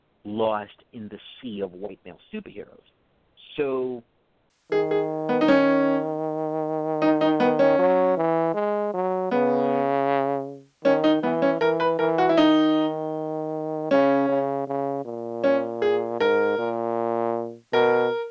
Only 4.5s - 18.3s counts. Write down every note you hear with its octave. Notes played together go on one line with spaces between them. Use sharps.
D#3 G#4
G#4
B3
D#4
C#4
D#4
D#4
B3
C#4
F#3
E3
G#3
F#3
C#3 B3
D#3 C#4
D#4
E3 B3
C#4
E3 A#4
B4
E3 A#4
F#4
E4
D#3 D#4
C#3 C#4
C#3
C#3
A#2
C#4
G#4
G#2 A#4
A#2
B2 A#4